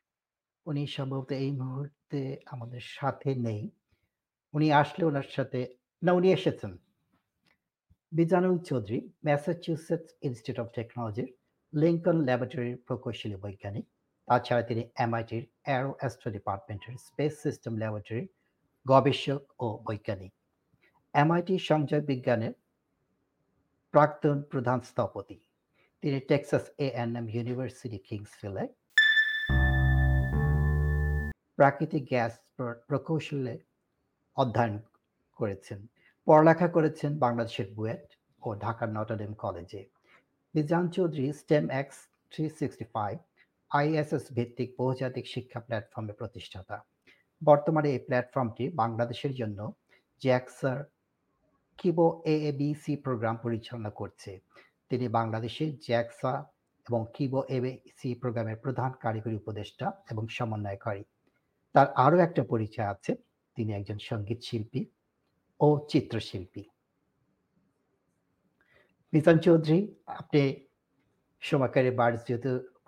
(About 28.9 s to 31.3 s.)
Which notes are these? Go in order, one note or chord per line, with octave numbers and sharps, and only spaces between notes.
A6
C2
D2